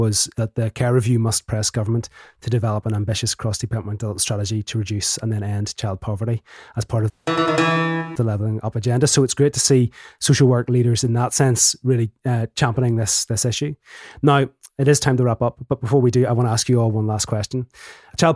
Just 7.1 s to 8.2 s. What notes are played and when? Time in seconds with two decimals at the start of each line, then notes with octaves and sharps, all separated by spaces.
7.27 E3
7.37 E3
7.48 D#3
7.58 E3